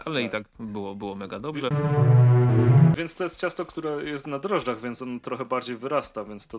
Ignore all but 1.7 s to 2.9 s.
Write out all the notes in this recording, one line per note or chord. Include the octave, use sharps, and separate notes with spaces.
D3
D3
B2
A2
B2
C#3
E3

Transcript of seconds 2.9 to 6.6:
Więc to jest ciasto, które jest na drożdżach, więc on trochę bardziej wyrasta, więc to